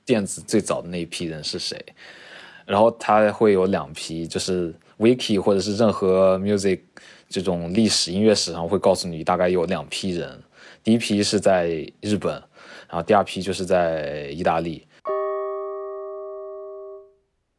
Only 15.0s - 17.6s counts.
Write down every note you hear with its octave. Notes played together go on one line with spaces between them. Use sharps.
G4 D#5 C#6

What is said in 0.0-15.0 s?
电子最早的那一批人是谁？然后他会有两批，就是 wiki 或者是任何 music 这种历史音乐史上会告诉你，大概有两批人。第一批是在日本，然后第二批就是在意大利。